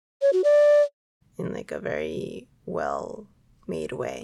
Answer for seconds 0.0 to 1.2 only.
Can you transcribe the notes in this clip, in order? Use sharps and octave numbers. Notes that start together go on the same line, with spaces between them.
C#5
F#4
D5